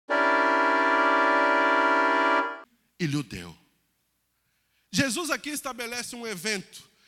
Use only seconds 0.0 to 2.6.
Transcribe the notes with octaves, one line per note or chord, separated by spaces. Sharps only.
C#4 D4 E4 G4 A#4 D5